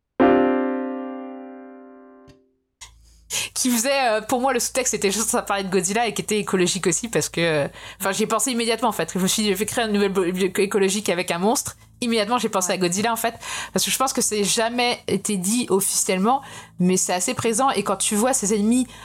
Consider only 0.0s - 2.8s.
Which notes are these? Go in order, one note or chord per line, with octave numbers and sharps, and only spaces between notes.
C4 D4 F4 G4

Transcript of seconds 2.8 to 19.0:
qui faisait euh, pour moi le sous-texte c'était juste ça parlait de Godzilla et qui était écologique aussi parce que euh, enfin j'y ai pensé immédiatement en fait. Je me suis dit je vais créer une nouvelle bo- écologique avec un monstre. Immédiatement j'ai pensé à Godzilla en fait parce que je pense que c'est jamais été dit officiellement mais c'est assez présent. Et quand tu vois ses ennemis